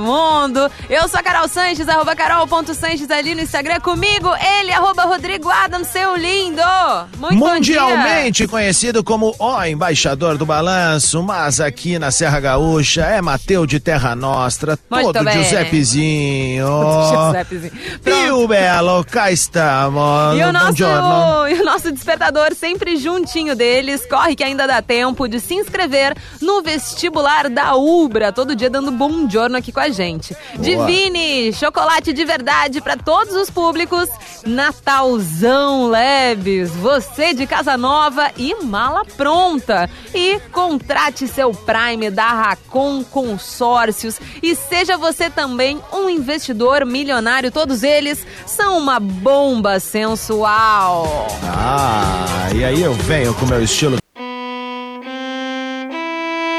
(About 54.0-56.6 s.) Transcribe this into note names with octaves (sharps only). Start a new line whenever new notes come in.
B3
C4
E4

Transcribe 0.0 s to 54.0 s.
mundo. Eu sou a Carol Sanches, arroba carol.sanches ali no Instagram comigo. Ele, arroba Rodrigo Adams, seu lindo. Muito Mundialmente conhecido como o embaixador do balanço, mas aqui na Serra Gaúcha é Mateu de Terra Nostra, Muito todo bem. Giuseppezinho. Giuseppezinho. O bello, cá estamos. E o, nosso, e o nosso despertador sempre juntinho deles. Corre que ainda dá tempo de se inscrever no vestibular da Ubra. Todo dia dando bom giorno aqui com a gente. Boa. Divine, chocolate de verdade para todos os públicos. Natalzão Leves, você de casa nova e mala pronta. E contrate seu Prime da Racon Consórcios e seja você também um investidor milionário. Todos eles são uma bomba sensual. Ah, e aí eu venho com meu estilo